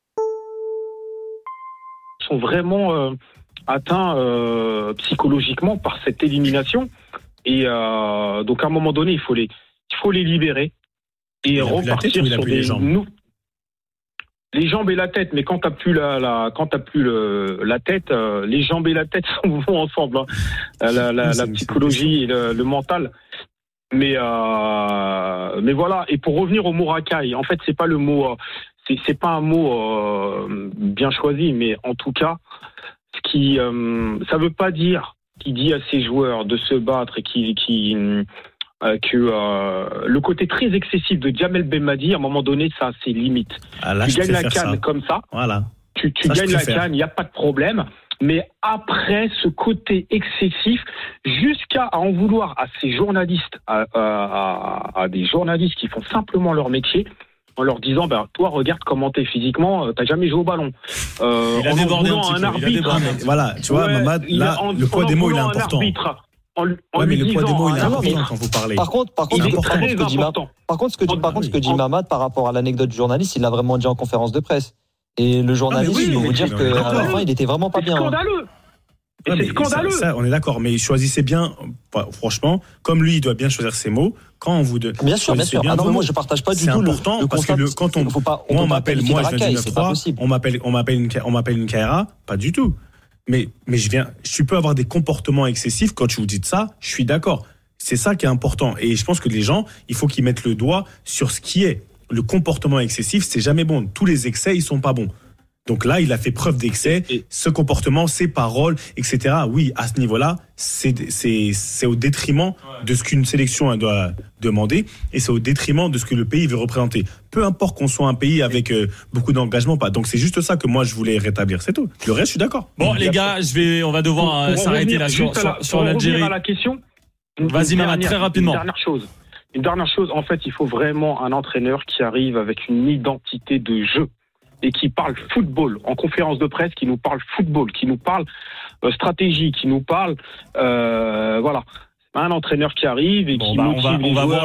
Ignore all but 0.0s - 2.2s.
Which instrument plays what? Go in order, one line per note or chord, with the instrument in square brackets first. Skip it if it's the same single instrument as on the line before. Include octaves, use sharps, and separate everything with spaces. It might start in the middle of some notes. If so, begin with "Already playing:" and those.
[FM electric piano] A4
C6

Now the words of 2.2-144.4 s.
sont vraiment euh, atteints euh, psychologiquement par cette élimination. Et euh, donc à un moment donné, il faut les, il faut les libérer et Il repartir sur plus les des jambes les jambes et la tête, mais quand t'as plus la, la quand t'as plus le, la tête, euh, les jambes et la tête vont ensemble. hein. La, la, la psychologie et le, le mental. Mais euh, mais voilà. Et pour revenir au mot racaille, en fait, c'est pas le mot, euh, c'est c'est pas un mot euh, bien choisi, mais en tout cas, ce qui, euh, ça veut pas dire qu'il dit à ses joueurs de se battre et qui, qui euh, que euh, le côté très excessif de Jamel Belmadi, à un moment donné, ça a ses limites. Ah, là, tu gagnes la canne ça. comme ça, Voilà. tu, tu Ça, gagnes la canne, il n'y a pas de problème. Mais après, ce côté excessif, jusqu'à en vouloir à ces journalistes, à, à- à- à des journalistes qui font simplement leur métier, en leur disant, ben, toi, regarde comment t'es physiquement, euh, t'as jamais joué au ballon. Euh, Il a en en débordé petit un peu, il a arbitre. Voilà, tu vois, Ouais, Mamad, là, a- en- le poids en des mots, il est important. arbitre, en, en Ouais, mais le poids des mots, il est important arbitre, quand vous parlez. Par contre, par contre, par que dit par contre, ce que dit, par contre, ce que dit Mamad par rapport à l'anecdote du journaliste, il l'a vraiment dit en conférence de presse. Et le journaliste, oui, il va mais vous dire oui, qu'à la fin, il était vraiment pas bien. hein. scandaleux. Ouais, c'est scandaleux. Ça, ça, on est d'accord, mais choisissez bien, bah, franchement, comme lui, il doit bien choisir ses mots. Quand on vous donne. Bien sûr, bien sûr. Ah non, moi, je partage pas du C'est tout le- important le parce que le, quand on, Faut pas- on moi, on m'appelle, moi, de je viens du c'est pas 9-3, possible. on m'appelle, on m'appelle une, on m'appelle une KRA, pas du tout. Mais, mais je viens, tu peux avoir des comportements excessifs quand tu vous dites ça, je suis d'accord. C'est ça qui est important. Et je pense que les gens, il faut qu'ils mettent le doigt sur ce qui est. Le comportement excessif, c'est jamais bon. Tous les excès, ils sont pas bons. Donc là, il a fait preuve d'excès. Ce comportement, ses paroles, etc. Oui, à ce niveau-là, c'est c'est c'est au détriment de ce qu'une sélection doit demander et c'est au détriment de ce que le pays veut représenter. Peu importe qu'on soit un pays avec euh, beaucoup d'engagement, pas. Donc c'est juste ça que moi je voulais rétablir, c'est tout. Le reste, je suis d'accord. Bon, les gars, je vais, on va devoir euh, s'arrêter là sur, la- sur l'Algérie. la question. Vas-y, dernière- très rapidement. Une dernière chose. Une dernière chose, en fait, il faut vraiment un entraîneur qui arrive avec une identité de jeu et qui parle football en conférence de presse, qui nous parle football, qui nous parle euh, stratégie, qui nous parle, euh, voilà. Un entraîneur qui arrive et Bon, qui bah, on va, on va voir